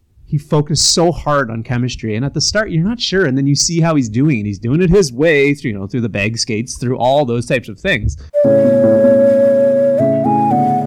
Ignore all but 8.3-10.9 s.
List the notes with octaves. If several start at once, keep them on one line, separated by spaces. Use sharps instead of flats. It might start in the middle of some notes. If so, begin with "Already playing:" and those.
D5
A2 C#3 C#5
B2
A2
A2
B2
A2 C#3 E5
A2 C#3 G#5
B2 D3 F#5